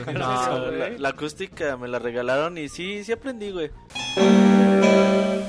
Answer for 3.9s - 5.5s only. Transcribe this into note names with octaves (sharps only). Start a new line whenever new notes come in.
G#5 A5
G2 G3 A3 A#3
A2 E4 D#5